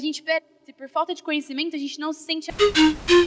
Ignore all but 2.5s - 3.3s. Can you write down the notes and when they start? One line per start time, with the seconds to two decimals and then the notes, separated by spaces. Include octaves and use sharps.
2.59 G#4
2.76 D#4
3.09 F4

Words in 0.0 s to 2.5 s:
gente perde. Por falta de conhecimento, a gente não se sente